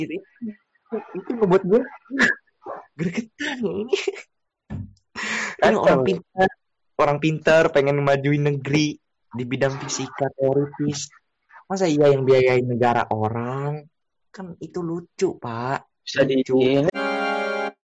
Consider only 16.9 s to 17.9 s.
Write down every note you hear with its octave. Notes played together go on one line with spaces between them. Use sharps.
G3 G#3 C#4 F5 G5 F6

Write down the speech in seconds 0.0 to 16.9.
gitu? Itu membuat gue gregetan ya ini. Kan orang pintar, orang pintar pengen majuin negeri di bidang fisika teoritis. Masa iya yang biayai negara orang? Kan itu lucu, Pak. Bisa di ini